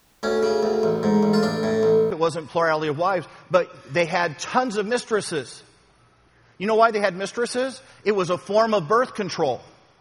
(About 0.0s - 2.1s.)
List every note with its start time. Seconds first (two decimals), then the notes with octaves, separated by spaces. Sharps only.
0.23 D2 C#4
0.43 C#3
0.63 D2
0.83 A1
1.03 G#2
1.23 A1
1.33 F4
1.43 A1 D4
1.63 A2
1.83 A1